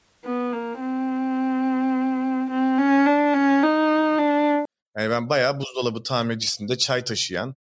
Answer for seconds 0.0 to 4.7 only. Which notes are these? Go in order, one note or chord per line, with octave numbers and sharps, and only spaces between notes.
B3
A#3
C4
C4
C#4
D4
C#4
D#4
D4